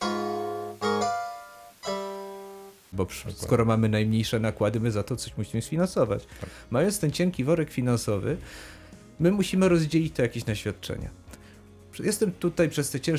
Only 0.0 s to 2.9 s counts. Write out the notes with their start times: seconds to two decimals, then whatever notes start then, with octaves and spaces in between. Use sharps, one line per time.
0.01 G#2 F4 B4 C#6
0.82 G#2 G#4 A#4 C#6
1.01 B4 D5 F5
1.83 G3 E5 B5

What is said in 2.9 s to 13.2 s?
bo przy- skoro mamy najmniejsze nakłady, my za to coś musimy sfinansować. Mając ten cienki worek finansowy, my musimy rozdzielić to jakieś na świadczenia. Jestem tutaj przedstawicielem